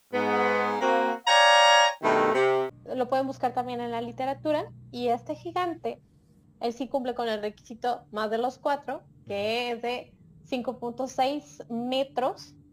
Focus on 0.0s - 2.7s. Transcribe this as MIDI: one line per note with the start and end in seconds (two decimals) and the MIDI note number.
0.13 0.74 44
0.13 0.74 59
0.81 1.11 58
0.81 1.11 60
0.81 1.11 66
1.27 1.87 73
1.27 1.87 74
1.27 1.87 77
1.27 1.87 79
1.27 1.87 80
1.27 1.87 82
2.02 2.32 43
2.02 2.32 47
2.02 2.32 51
2.02 2.32 57
2.34 2.64 48